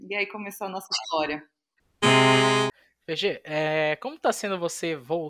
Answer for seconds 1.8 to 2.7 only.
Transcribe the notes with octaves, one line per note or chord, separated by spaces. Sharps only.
C3 G#3